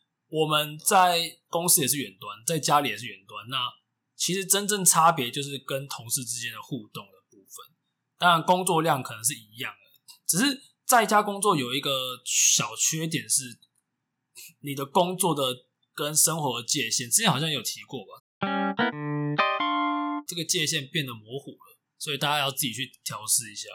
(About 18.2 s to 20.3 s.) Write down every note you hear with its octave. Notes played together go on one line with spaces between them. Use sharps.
G3 C#4
A#3 B3 E4
D3
G4 D5 D#5 C6
D4 F5 C6 C#6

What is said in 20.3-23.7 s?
这个界限变得模糊了，所以大家要自己去调试一下。